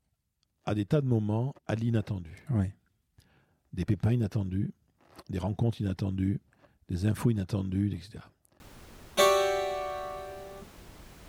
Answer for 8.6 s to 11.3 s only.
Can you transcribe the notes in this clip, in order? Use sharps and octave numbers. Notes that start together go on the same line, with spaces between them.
F#4 G4 D5 E5 G5 C#6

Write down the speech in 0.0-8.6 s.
à des tas de moments à l'inattendu. Des pépins inattendus, des rencontres inattendues, des infos inattendues, etc.